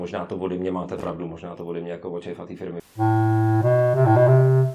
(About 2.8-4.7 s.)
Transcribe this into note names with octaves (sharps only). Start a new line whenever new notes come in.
A2
B2
C3
A2
B2
C3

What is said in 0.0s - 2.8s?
možná to ode mě máte pravdu, možná to ode mě jako od šéfa té firmy